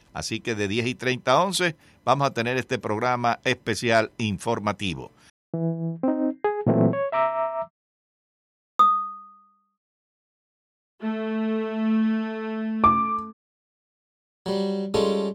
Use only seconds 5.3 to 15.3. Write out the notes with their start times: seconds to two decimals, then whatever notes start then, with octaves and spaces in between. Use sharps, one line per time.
5.54 E3
6.03 C4 D#4
6.44 G#4
6.67 A#2 E3 F#3 A3 C4
6.93 C#5
7.12 E5 A#5 D6 E6
8.79 D#6
11.02 A3
12.84 D6
14.46 F#3 G3
14.94 G3 G#3 C#4 F4 A4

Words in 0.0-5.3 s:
Así que de 10 y 30 a 11 vamos a tener este programa especial informativo.